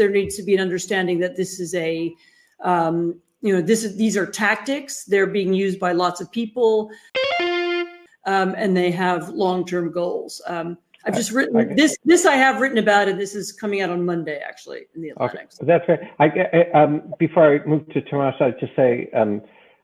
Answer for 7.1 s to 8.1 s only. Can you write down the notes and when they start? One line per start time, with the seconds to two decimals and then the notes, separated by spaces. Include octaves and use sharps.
7.16 C5
7.24 C#5
7.32 F5
7.40 F4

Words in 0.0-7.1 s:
There needs to be an understanding that this is a um, you know this is these are tactics they're being used by lots of people